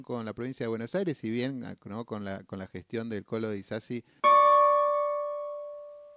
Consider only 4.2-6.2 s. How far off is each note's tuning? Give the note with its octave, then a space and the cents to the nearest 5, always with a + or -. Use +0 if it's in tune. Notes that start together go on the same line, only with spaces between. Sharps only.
D5 +0 C#6 +0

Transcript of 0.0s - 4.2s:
con la provincia de Buenos Aires, si bien con, la, con la gestión del Colo de Isasi